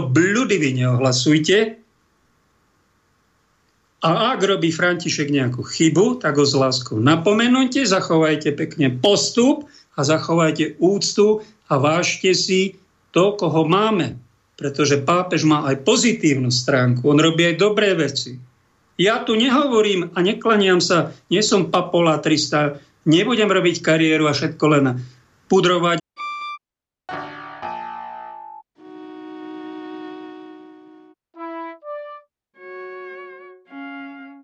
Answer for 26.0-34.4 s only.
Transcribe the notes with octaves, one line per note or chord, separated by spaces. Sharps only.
D6
A1 D3 F#4
A#1 G#5 A5
D#4 F#4
E4
D5
F#4 C#5
C#4 F5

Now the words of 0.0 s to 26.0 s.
bludy vy neohlasujte, a ak robí František nejakú chybu, tak ho s láskou napomenujte, zachovajte pekne postup a zachovajte úctu a vážte si to, koho máme. Pretože pápež má aj pozitívnu stránku. On robí aj dobré veci. Ja tu nehovorím a neklaniam sa, nie som papola 300, nebudem robiť kariéru a všetko len pudrovať,